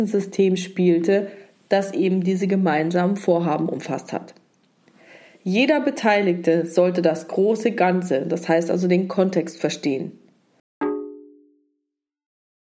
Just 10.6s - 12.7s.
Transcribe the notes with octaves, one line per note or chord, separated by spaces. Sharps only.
D4 F#4 G#4